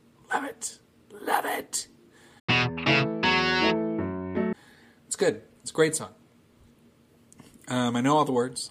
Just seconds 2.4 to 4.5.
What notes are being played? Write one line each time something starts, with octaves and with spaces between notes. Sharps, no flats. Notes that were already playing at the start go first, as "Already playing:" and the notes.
E2 B2
C#3 E3 A3 E4 A4
E2 F#3
E3 A3 E4 A4
F#2
F#3 A3